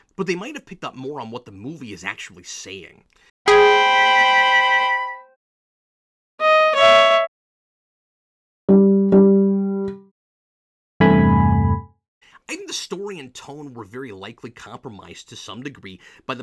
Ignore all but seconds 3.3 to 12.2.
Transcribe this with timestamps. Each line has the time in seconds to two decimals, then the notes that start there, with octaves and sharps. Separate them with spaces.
3.48 G#4 C5 G5 B5
6.41 D#5
6.75 C#5 E5
8.69 G3
9.12 G3
11.00 E2 G2 C3 A3 G#5 B5